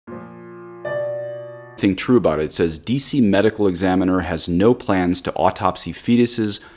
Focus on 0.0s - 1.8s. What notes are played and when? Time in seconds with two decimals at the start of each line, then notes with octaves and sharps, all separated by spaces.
0.07 A#2 F3
0.85 B2 D5